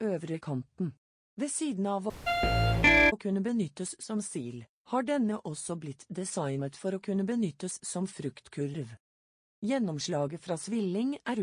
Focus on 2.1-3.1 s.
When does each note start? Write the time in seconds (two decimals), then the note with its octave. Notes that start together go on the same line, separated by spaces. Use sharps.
2.26 F5
2.43 A1
2.84 D4 E4 D5